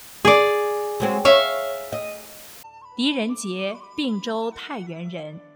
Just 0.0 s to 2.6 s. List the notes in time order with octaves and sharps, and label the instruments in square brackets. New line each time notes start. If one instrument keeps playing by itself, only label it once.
[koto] G#4 D5
[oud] F#3 G#3 C4
[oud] C#5 [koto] E5 F5
[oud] D#5